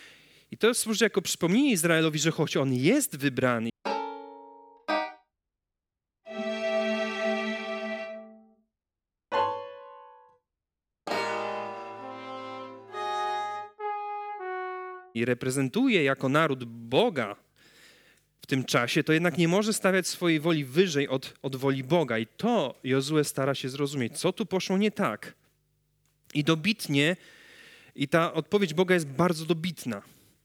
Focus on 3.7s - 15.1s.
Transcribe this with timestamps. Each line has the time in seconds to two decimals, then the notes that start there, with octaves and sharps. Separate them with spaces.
3.85 C#4 A4 A#4 A#5
4.88 D#4 G4 F#5
6.30 A3 G4 E5
9.32 B4 C#5 A5 C6
11.07 A2 G3 G#3 B3 G4 A#4
12.00 C4
12.89 F#4 G#4 D#5
13.80 G#4
14.40 F#4